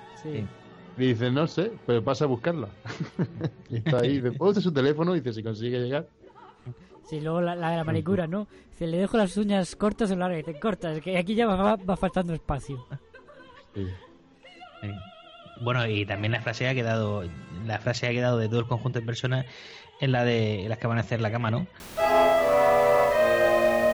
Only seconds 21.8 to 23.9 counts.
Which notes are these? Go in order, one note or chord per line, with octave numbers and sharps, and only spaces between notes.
F2 F3 G#4 E5
C#3 B3 D5 E5
A#2 C5 D#5